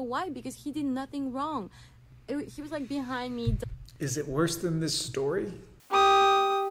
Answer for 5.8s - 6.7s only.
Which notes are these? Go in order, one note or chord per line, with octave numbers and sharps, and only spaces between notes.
G4 D#6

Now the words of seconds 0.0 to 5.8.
why because he did nothing wrong. It, he was like behind me. Is it worse than this story?